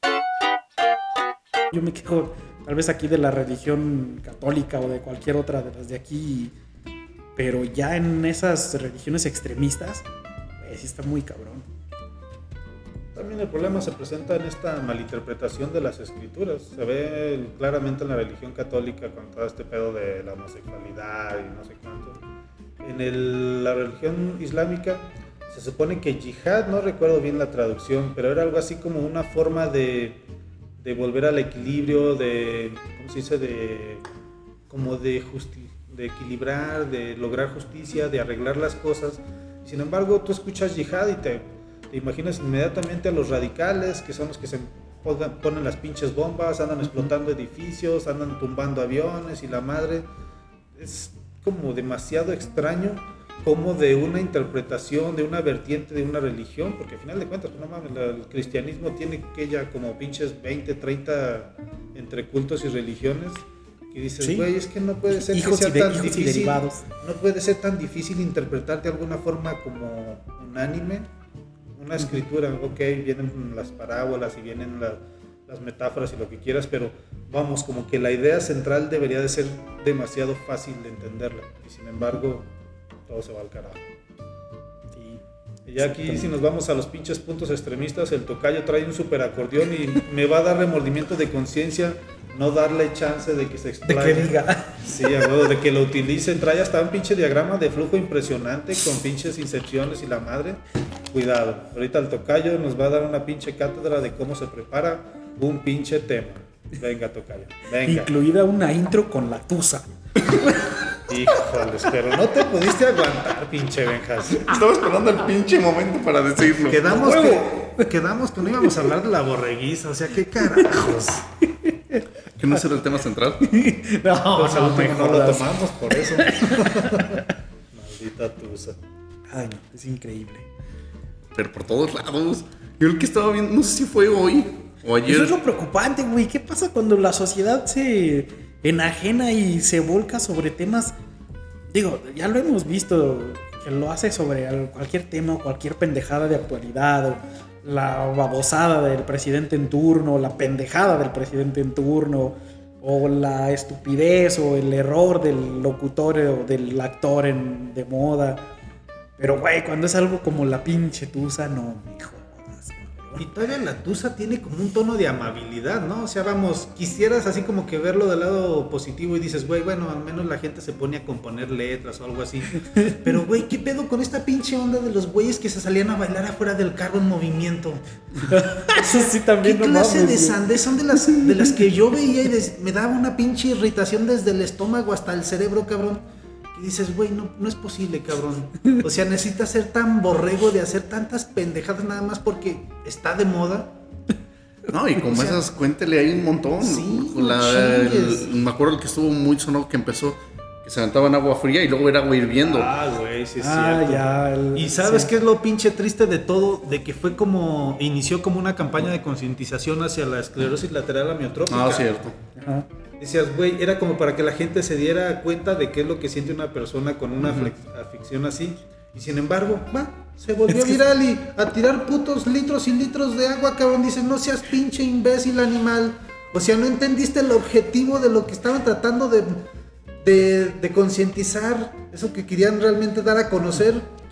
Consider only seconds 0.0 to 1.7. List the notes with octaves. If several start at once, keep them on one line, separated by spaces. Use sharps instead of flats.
C#4 F4 A4 F#5
B3 D#4 G4
A#3 D4 F4 G5
B3 D#4 F#4
A#3 D#4 G4 G5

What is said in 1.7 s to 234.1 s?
Yo me quedo tal vez aquí de la religión católica o de cualquier otra de las de aquí. Pero ya en esas religiones extremistas, güey, sí está muy cabrón. También el problema se presenta en esta malinterpretación de las escrituras. Se ve claramente en la religión católica con todo este pedo de la homosexualidad y no sé cuánto. En el- la religión islámica se supone que yihad, no recuerdo bien la traducción, pero era algo así como una forma de, de volver al equilibrio, de, ¿cómo se dice? De, como de, justi- de equilibrar, de lograr justicia, de arreglar las cosas. Sin embargo, tú escuchas yihad y te, te imaginas inmediatamente a los radicales, que son los que se pongan- ponen las pinches bombas, andan explotando edificios, andan tumbando aviones y la madre. Es como demasiado extraño como de una interpretación, de una vertiente de una religión, porque al final de cuentas, pues, no mames, la- el cristianismo tiene que ya como pinches 20, 30 entre cultos y religiones, que dices, Sí. güey, es que no puede ser Hijos que sea y de- tan difícil, derivados. no puede ser tan difícil interpretar de alguna forma como unánime una escritura, ok, vienen las parábolas y vienen la- las metáforas y lo que quieras, pero vamos, como que la idea central debería de ser demasiado fácil de entenderla, y sin embargo, todo se va al carajo. Sí. Y ya aquí, si nos vamos a los pinches puntos extremistas, el tocayo trae un super acordeón y me va a dar remordimiento de conciencia no darle chance de que se De explaye. que diga. Sí, de que lo utilicen. Trae hasta un pinche diagrama de flujo impresionante con pinches incepciones y la madre. Cuidado, ahorita el tocayo nos va a dar una pinche cátedra de cómo se prepara un pinche tema. Venga, tocayo, venga. Incluida una intro con la tusa. Híjoles, pero no te pudiste aguantar, pinche Benjas. Estaba esperando el pinche momento para decirlo. Quedamos que, quedamos que no íbamos a hablar de la borreguiza, o sea, qué carajos. ¿Que no será el tema central? No, Pues no, último no lo tomamos por eso. Maldita tusa. Ay, no, es increíble. Pero por todos lados. Yo el que estaba viendo, no sé si fue hoy o ayer. Eso es lo preocupante, güey. ¿Qué pasa cuando la sociedad se enajena y se volca sobre temas? Digo, ya lo hemos visto, que lo hace sobre al- cualquier tema o cualquier pendejada de actualidad, o la babosada del presidente en turno, la pendejada del presidente en turno, o la estupidez o el error del locutor o del actor en- de moda. Pero, güey, cuando es algo como la pinche tusa, no, cabrón. Y todavía la tusa tiene como un tono de amabilidad, ¿no? O sea, vamos, quisieras así como que verlo del lado positivo y dices, güey, bueno, al menos la gente se pone a componer letras o algo así. Pero, güey, ¿qué pedo con esta pinche onda de los güeyes que se salían a bailar afuera del carro en movimiento? Eso sí ¿Qué también no clase mames, de sandez son de las, de las que yo veía y des- me daba una pinche irritación desde el estómago hasta el cerebro, cabrón? Dices, güey, no, no es posible, cabrón. O sea, necesitas ser tan borrego de hacer tantas pendejadas nada más porque está de moda. No, y como O sea, esas, cuéntele ahí un montón. sí, La- el- me acuerdo el que estuvo muy sonado que empezó, que se aventaban agua fría y luego era agua hirviendo. Ah, güey, sí es Ah, cierto. ya. el- Y sabes sí. qué es lo pinche triste de todo, de que fue como inició como una campaña de concientización hacia la esclerosis lateral amiotrófica. Ah, cierto. Ajá. Decías, güey, era como para que la gente se diera cuenta de qué es lo que siente una persona con una aflicción así. Y sin embargo, va, se volvió Es que- viral y a tirar putos litros y litros de agua, cabrón. Dices, no seas pinche imbécil animal. O sea, no entendiste el objetivo de lo que estaban tratando de, de, de concientizar, eso que querían realmente dar a conocer.